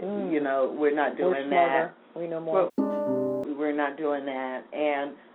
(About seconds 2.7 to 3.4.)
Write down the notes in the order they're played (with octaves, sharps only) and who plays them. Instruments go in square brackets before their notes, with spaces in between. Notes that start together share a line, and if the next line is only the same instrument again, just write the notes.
[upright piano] G#3 [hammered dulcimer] D4
[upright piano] C3